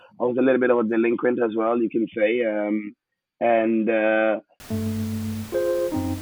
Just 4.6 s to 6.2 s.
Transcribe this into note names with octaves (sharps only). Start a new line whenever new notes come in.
G2 A3
F4 G#4 C5
F#2 C4 D#4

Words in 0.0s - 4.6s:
I was a little bit of a delinquent as well, you can say. Um, and uh,